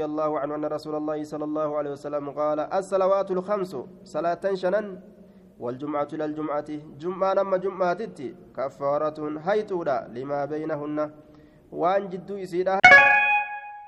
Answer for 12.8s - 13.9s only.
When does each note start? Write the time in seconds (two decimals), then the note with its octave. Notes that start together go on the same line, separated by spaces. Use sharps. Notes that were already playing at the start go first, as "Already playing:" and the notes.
12.84 F#5
12.91 C#5
12.98 G#5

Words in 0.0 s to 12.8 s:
الله عنه أن رسول الله صلى الله عليه وسلم قال الصلوات الخمس صلاة شنن والجمعة إلى الجمعة جمعة نما جمعة كفارة هيتودا لما بينهن waan jidduu isiidha